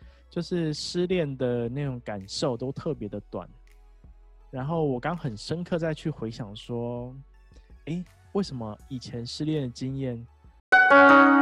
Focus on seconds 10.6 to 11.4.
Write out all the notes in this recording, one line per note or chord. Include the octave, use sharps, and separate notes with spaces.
F#5
C#4
D#4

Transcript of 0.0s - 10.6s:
就是失恋的那种感受都特别的短。然后我刚很深刻再去回想说，诶，为什么以前失恋的经验？